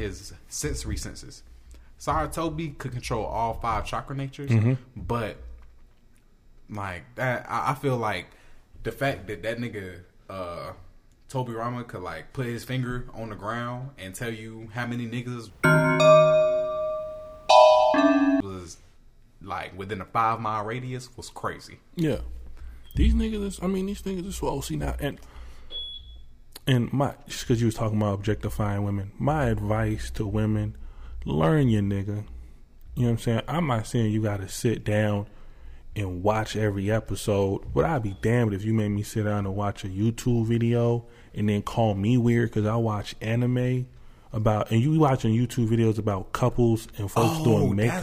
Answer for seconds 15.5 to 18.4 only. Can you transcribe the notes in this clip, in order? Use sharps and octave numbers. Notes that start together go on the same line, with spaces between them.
D#3 C4 F#4 F6 C#7
D#5 D6
D#5 E5 F#5 G5 A5 B5
C#4 D4 E5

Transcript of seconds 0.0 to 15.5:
his sensory senses. Sarutobi could control all five chakra natures, but like that, I, I feel like the fact that that nigga uh, Tobirama could like put his finger on the ground and tell you how many niggas